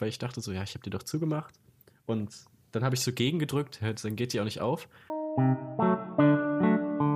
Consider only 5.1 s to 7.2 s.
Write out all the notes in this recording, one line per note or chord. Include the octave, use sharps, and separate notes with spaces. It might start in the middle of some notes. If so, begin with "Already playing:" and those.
Already playing: D#4
C3
F#3 A3
D3 D4
F#3 A3
D3